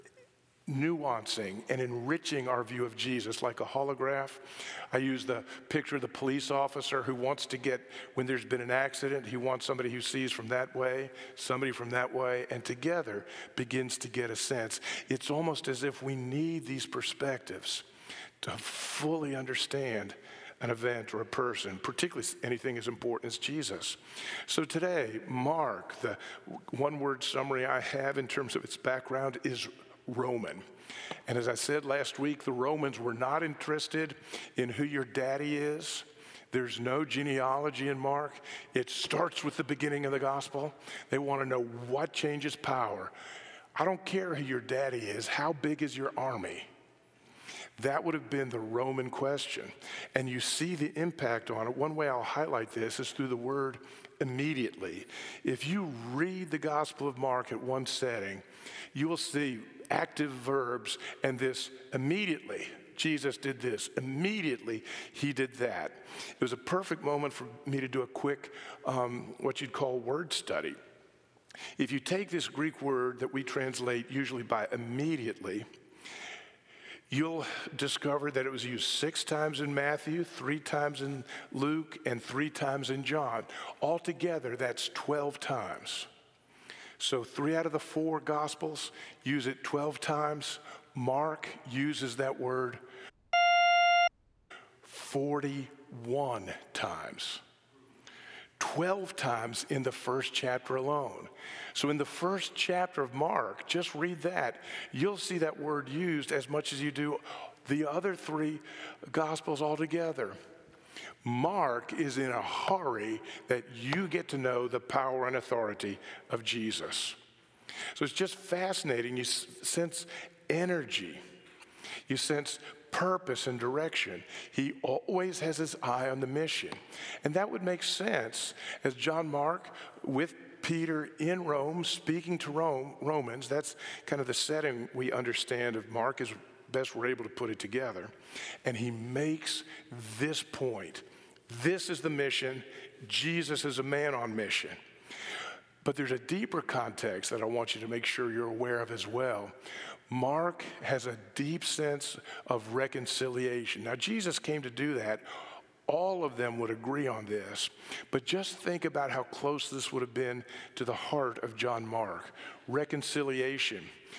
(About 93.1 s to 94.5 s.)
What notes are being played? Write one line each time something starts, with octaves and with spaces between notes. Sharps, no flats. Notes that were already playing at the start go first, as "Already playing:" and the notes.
F5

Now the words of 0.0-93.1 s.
nuancing and enriching our view of Jesus like a holograph. I use the picture of the police officer who wants to get, when there's been an accident, he wants somebody who sees from that way, somebody from that way, and together begins to get a sense. It's almost as if we need these perspectives to fully understand an event or a person, particularly anything as important as Jesus. So today, Mark, the one word summary I have in terms of its background is Roman. And as I said last week, the Romans were not interested in who your daddy is. There's no genealogy in Mark. It starts with the beginning of the gospel. They want to know what changes power. I don't care who your daddy is, how big is your army? That would have been the Roman question. And you see the impact on it. One way I'll highlight this is through the word immediately. If you read the Gospel of Mark at one setting, you will see active verbs and this immediately Jesus did this. Immediately, he did that. It was a perfect moment for me to do a quick, um, what you'd call word study. If you take this Greek word that we translate usually by immediately, you'll discover that it was used six times in Matthew, three times in Luke, and three times in John. Altogether, that's 12 times. So, three out of the four Gospels use it 12 times. Mark uses that word